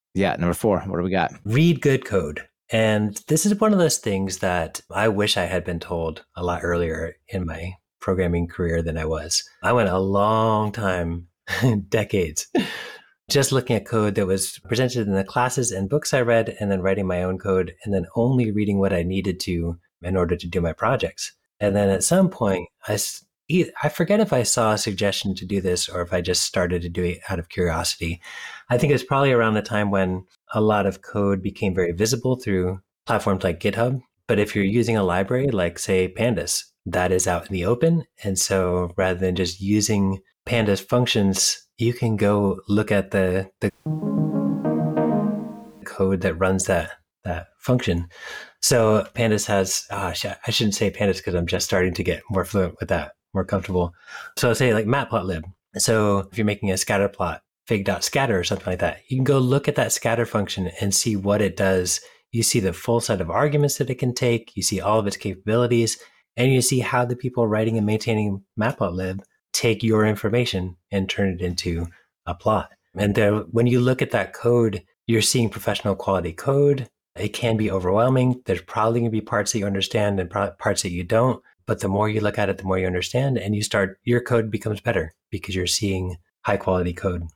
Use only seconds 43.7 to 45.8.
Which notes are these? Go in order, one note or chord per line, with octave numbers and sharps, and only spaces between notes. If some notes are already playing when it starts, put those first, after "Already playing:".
D#3
G#3 C#4
D#3
G#3 C#4
D#3
A#3 D#4
D#3
A#3 D#4
G#3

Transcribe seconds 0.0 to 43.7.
Yeah, number four. What do we got? Read good code. And this is one of those things that I wish I had been told a lot earlier in my programming career than I was. I went a long time, decades, just looking at code that was presented in the classes and books I read, and then writing my own code, and then only reading what I needed to in order to do my projects. And then at some point, I, I forget if I saw a suggestion to do this or if I just started to do it out of curiosity. I think it was probably around the time when a lot of code became very visible through platforms like GitHub. But if you're using a library like, say, Pandas, that is out in the open. And so rather than just using Pandas functions, you can go look at the, the